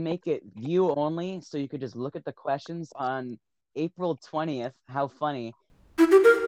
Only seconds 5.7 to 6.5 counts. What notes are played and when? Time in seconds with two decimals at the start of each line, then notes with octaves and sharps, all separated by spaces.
5.99 E4
6.11 G4
6.24 A#4